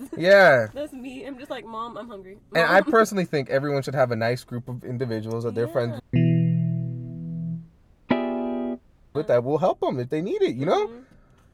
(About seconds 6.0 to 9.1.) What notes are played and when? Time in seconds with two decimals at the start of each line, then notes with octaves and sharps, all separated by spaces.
6.13 B2 E3
8.11 B3 F4 G4 G#4 D5 E5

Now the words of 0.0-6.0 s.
Yeah. That's me. I'm just like, Mom, I'm hungry. And I personally think everyone should have a nice group of individuals that they're friends